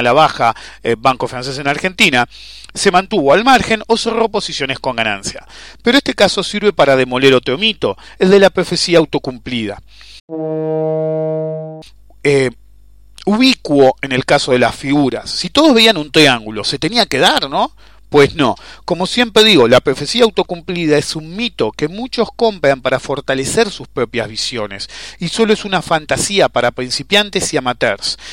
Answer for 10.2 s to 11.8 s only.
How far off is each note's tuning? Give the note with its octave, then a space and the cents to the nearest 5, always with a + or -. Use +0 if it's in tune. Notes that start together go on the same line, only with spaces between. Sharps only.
D#3 +20